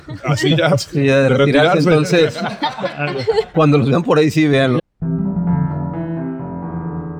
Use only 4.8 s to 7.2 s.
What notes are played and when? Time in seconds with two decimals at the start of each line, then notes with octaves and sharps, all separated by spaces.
5.02 C3 E3
5.18 G3
5.25 F1
5.36 F3
5.47 F2
5.53 D3
5.70 F1
5.93 E3
6.17 C3
6.39 F1
6.62 E2
6.85 D3